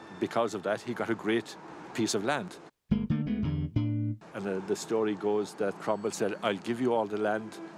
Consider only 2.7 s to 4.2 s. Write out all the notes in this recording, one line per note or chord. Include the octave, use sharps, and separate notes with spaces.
G1 G#3 A#3
D3 A3 A#3
D2 G#3 A3 B3
E2 G2 D3
A2 D4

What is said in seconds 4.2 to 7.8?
And uh, the story goes that Cromwell said, I'll give you all the land